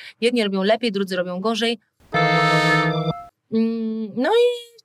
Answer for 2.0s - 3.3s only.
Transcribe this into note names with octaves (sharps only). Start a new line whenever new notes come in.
D#3 E3 D#4 A4 F5 D6 E6